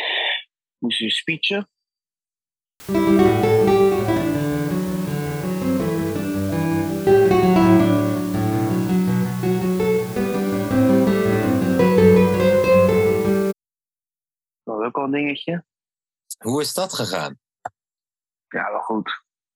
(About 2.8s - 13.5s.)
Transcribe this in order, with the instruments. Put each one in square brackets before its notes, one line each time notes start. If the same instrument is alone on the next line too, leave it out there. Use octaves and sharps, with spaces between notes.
[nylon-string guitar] G3
E4
G3
F#4
A2
A2 A4
G3
G4
G3
F#4
A2
E4
E2 D4
D3
E2
F#3
E2
D3
E2
F#3
G2 C4
E3 A3
G2 A3
G3 D4
G2
E3
G2
G3
A2 G4
F#3
F#4
F#3
E4
A2
A2 D4
F#3
F#3
A2
B2
F#3
F#3
B2
B2
F#3 F#4
F#3 F#4
B2 A4
A2
G3 B3
G3 D4
A2 D4
A2 C4
G3
G3 A3
A2
D4
G2 C4
F#3 C4
F#3 B4
G2 A4
G2 B4
F#3
C5
F#3
C5
G2
A2 A4
G3
G3